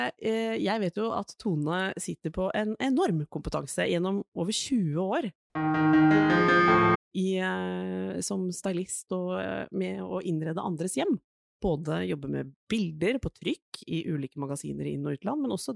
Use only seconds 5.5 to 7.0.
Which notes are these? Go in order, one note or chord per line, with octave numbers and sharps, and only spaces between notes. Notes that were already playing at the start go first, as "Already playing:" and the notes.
D#3
D#3
D#3
G#3
F3
F3
A2